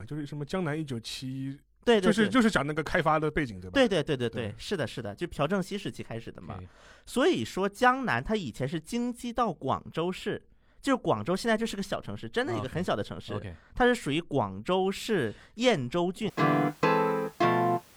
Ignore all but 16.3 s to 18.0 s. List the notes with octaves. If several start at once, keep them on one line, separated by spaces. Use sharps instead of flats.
A#2 D3 E3 G3 A#3 B3
E3 G#3 C4 A4 B4
B2 F3 A3 F4